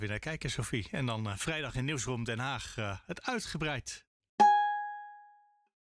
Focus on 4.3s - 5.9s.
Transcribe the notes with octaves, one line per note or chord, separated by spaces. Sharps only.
G#5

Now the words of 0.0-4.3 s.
weer naar kijken, Sophie. En dan uh, vrijdag in Nieuwsroom Den Haag het uitgebreid